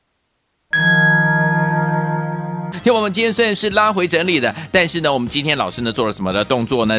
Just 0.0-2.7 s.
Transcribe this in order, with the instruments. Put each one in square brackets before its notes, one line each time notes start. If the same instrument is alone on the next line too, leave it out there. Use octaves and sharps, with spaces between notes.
[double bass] D#3 F3 [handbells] G#6